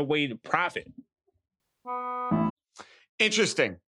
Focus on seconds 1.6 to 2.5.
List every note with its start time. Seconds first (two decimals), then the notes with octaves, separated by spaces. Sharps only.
1.87 B3
2.31 A1 E4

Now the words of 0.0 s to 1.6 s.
way to profit.